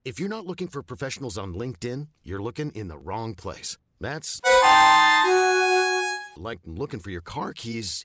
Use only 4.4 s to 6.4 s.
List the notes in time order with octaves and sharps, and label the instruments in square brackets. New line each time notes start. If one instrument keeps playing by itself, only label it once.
[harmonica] B4 F#5 [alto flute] C5
[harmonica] D#4 A5 C6 [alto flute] G5
[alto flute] F#4 [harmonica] G#5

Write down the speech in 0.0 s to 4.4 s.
If you're not looking for professionals on LinkedIn, you're looking in the wrong place. That's